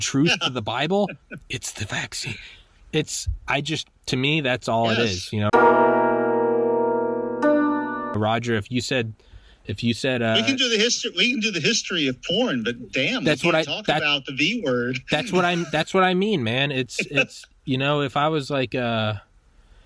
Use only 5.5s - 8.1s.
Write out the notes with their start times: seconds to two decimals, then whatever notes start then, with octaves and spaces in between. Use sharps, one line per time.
5.53 B2 E3 A#3 A#4
7.42 D4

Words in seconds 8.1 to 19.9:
roger if you said if you said uh we can do the history we can do the history of porn but damn That's what I- talk that- about the v word that's what I'm. That's what I mean, man. It's it's you know, if I was like, uh,